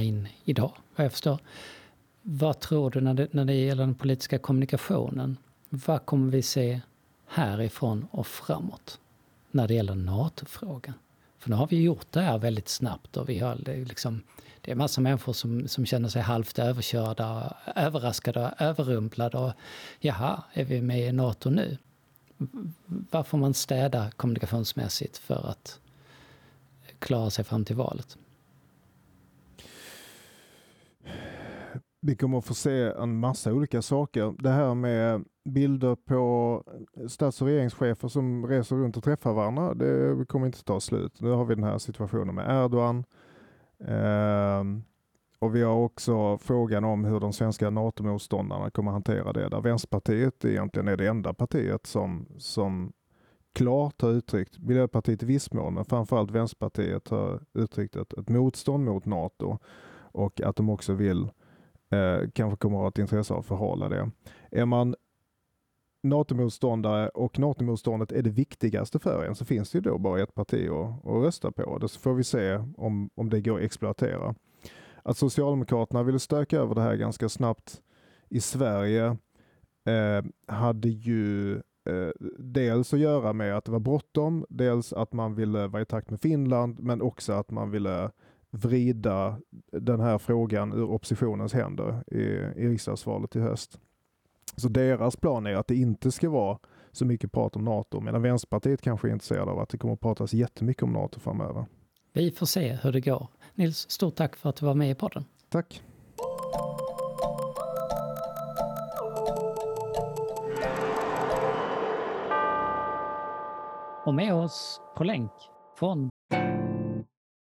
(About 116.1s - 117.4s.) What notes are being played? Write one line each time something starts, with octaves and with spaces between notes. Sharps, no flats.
C#2 A2 F3 D4 C5 F#5